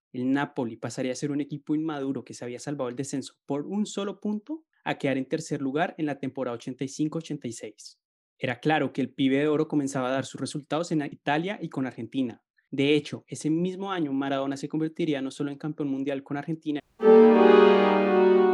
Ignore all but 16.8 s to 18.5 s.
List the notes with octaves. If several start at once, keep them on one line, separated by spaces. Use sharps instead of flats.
G3 A#3 D#4 G4 A4
F#4 G#4
F#4